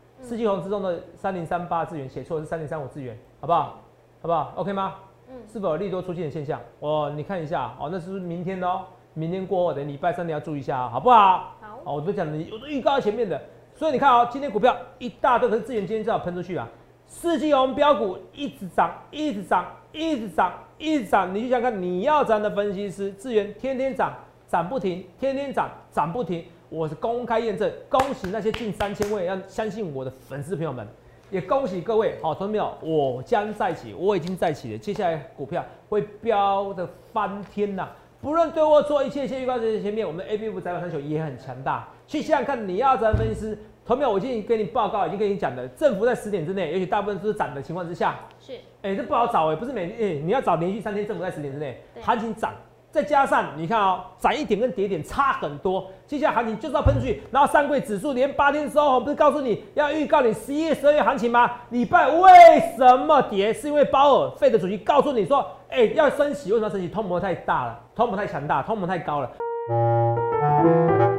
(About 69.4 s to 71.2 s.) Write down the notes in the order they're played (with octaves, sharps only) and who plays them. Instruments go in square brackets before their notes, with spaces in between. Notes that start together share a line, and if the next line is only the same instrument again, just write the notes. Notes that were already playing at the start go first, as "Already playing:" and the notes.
Already playing: [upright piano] A#4
[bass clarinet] A#2
[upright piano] A#4
A4
[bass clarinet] D3
[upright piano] A4
E4
[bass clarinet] E3 [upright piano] F4
[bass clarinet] A2 [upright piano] G4
[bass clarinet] A#2